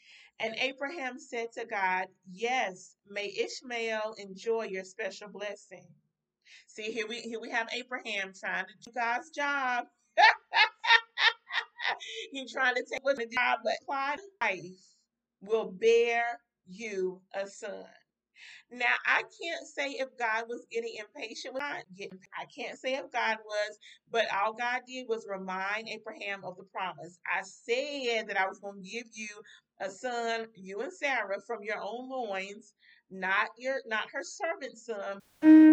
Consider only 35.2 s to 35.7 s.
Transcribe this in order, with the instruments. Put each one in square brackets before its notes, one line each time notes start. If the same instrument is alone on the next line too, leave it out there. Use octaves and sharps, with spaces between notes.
[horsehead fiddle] D#4